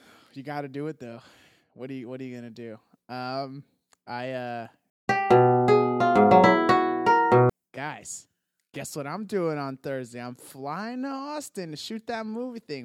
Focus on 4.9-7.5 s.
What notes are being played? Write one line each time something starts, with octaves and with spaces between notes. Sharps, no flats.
G4
B2
G#4
F4
G#2
F#3
E4
F#4
A#4
B2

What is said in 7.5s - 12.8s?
guys, guess what I'm doing on Thursday? I'm flying to Austin to shoot that movie thing.